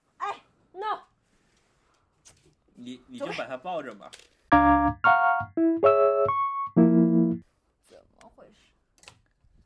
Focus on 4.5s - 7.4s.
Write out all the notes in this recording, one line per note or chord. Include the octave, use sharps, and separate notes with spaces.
C#2 D4 F5 A#5 D6 G#6
F5 F#5 A#5 C#6 F6
E4
G#4 C#5 E5 E6
C#6
F3 A#3 E4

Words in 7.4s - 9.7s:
怎么回事？